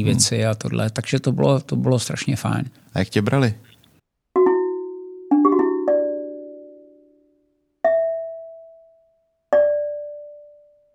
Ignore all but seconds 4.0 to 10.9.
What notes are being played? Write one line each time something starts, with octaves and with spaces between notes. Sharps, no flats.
F#4
E4
D4
G4
F#4
E4
D5
E5
D5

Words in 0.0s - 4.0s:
věci a tohle, takže to bylo, to bylo strašně fajn. A jak tě brali?